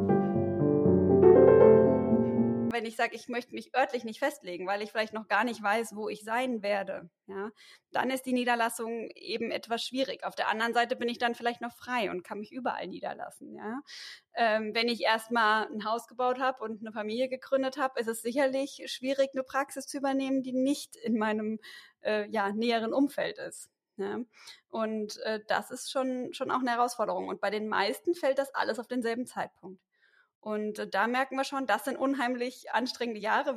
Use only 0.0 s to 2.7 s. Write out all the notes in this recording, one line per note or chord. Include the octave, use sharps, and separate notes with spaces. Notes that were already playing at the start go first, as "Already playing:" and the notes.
Already playing: G2
G1 G4
G1
D3
F#2
C3 G4
F#4 A4
C3 A4 C5
A4 C5
A3 A4 C5
C3
A#2
A#2